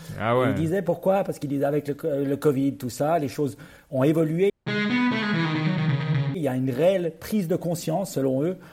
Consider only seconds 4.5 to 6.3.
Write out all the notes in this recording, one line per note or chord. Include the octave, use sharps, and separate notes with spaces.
G#3
B3
A3
G#3
E3
D#3
D#3
F#3
D#3
C#3
D#3
C#3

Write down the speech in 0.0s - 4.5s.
Ah ouais. il disait pourquoi? Parce qu'il disait avec le, le, Covid, tout ça, les choses ont évolué.